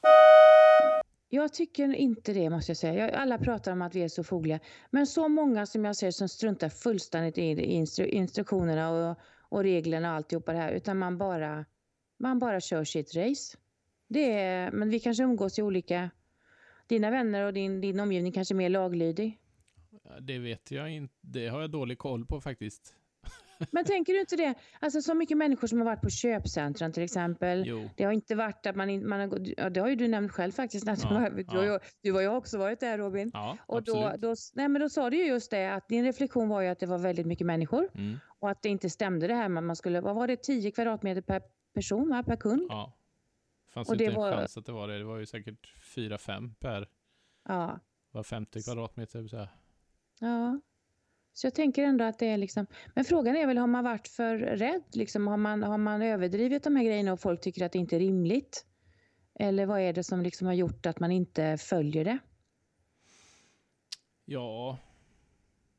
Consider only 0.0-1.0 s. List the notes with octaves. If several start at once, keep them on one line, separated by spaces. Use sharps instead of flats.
D#5 F#5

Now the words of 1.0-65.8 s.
Jag tycker inte det måste jag säga. Jag, alla pratar om att vi är så fogliga. Men så många som jag ser som struntar fullständigt i i instru, instruktionerna och, och reglerna och alltihopa det här. Utan man bara, man bara kör sitt race. Det är, men vi kanske umgås i olika... Dina vänner och din, din omgivning kanske är mer laglydig. Det vet jag inte. Det har jag dålig koll på faktiskt. Men tänker du inte det? Alltså så mycket människor som har varit på köpcentrum till exempel. Jo, Det har inte varit att man, in- man har gått, ja, det har ju du nämnt själv faktiskt. Att Ja, du, ja. du har ju också varit där Robin. ja, Och då, då, nej men då sa du ju just det att din reflektion var ju att det var väldigt mycket människor Mm, och att det inte stämde det här med att man skulle, vad var det, 10 kvadratmeter per person, va? per kund? ja. Det fanns Och inte det en var- chans att det var det. Det var ju säkert 4-5 per Ja. var 50 kvadratmeter. Så här. ja. Så jag tänker ändå att det är liksom, men frågan är väl har man varit för rädd? Liksom, har, man, har man överdrivit de här grejerna och folk tycker att det inte är rimligt? Eller vad är det som liksom har gjort att man inte följer det? Ja,